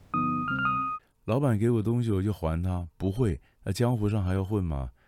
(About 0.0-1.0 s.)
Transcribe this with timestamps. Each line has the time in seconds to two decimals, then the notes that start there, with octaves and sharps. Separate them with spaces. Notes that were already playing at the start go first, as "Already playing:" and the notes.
0.14 G2 D3 F3 B3 D#4 D#6
0.47 D2 C3 G3 C4 F6
0.59 F6
0.65 D#6